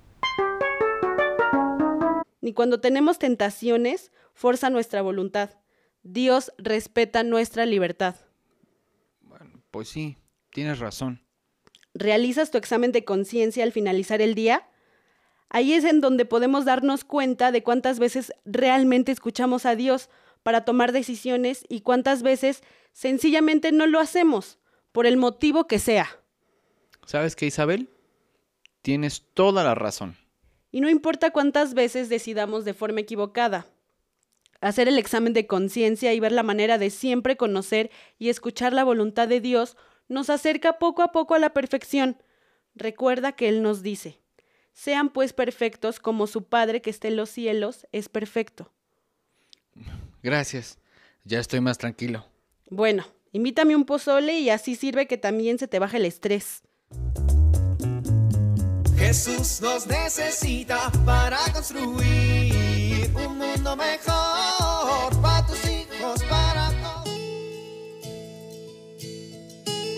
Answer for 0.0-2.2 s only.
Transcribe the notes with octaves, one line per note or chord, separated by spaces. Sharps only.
C6
G4
C#5
A4
F#4
D5
A#4
C#4
D#4
E4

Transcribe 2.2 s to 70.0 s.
ni cuando tenemos tentaciones, forza nuestra voluntad. Dios respeta nuestra libertad. Bueno, pues sí, tienes razón. ¿Realizas tu examen de conciencia al finalizar el día? Ahí es en donde podemos darnos cuenta de cuántas veces realmente escuchamos a Dios para tomar decisiones y cuántas veces sencillamente no lo hacemos, por el motivo que sea. ¿Sabes qué, Isabel? Tienes toda la razón. Y no importa cuántas veces decidamos de forma equivocada. Hacer el examen de conciencia y ver la manera de siempre conocer y escuchar la voluntad de Dios nos acerca poco a poco a la perfección. Recuerda que Él nos dice, sean pues perfectos como su Padre que está en los cielos es perfecto. Gracias. Ya estoy más tranquilo. Bueno, invítame un pozole y así sirve que también se te baje el estrés. Jesús nos necesita para construir un mundo mejor para tus hijos, para